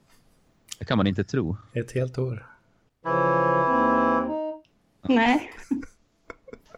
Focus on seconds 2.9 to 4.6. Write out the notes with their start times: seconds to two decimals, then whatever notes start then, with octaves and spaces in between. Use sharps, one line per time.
3.05 C#3 E3 F3 E4
3.67 D#2 C4
4.27 D#4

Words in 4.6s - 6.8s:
Nej,